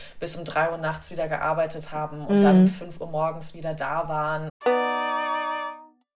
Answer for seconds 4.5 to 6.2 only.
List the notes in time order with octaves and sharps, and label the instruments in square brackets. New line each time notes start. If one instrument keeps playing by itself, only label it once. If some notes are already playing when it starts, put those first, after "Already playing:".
[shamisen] B3 [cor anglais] D#4 [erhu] D5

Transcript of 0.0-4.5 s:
bis um drei Uhr nachts wieder gearbeitet haben und dann um fünf Uhr morgens wieder da waren.